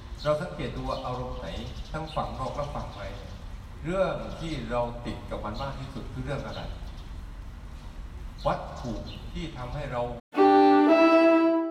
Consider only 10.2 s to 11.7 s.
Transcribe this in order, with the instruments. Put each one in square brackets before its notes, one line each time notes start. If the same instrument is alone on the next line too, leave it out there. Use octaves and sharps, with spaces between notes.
[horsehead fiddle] D4 [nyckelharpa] G4
[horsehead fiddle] E4 [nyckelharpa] E5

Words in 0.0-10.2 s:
เราสังเกตดูว่าอารมณ์ไหนทั้งฝั่งนอกและฝั่งในเรื่องที่เราติดกับมันมากที่สุดคือเรื่องอะไรวัตถุที่ทำให้เรา